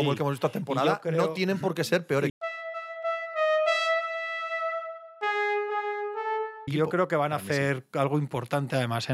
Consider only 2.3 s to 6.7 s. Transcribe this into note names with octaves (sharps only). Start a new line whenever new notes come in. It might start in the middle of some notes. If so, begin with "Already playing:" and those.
E5
E5
E5
D#5
E5
E5
G#4
G#4
A4